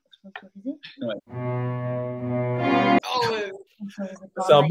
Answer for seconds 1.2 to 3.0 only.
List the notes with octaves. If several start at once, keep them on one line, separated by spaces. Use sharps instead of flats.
B2
B2
G3 B3 C#4 F4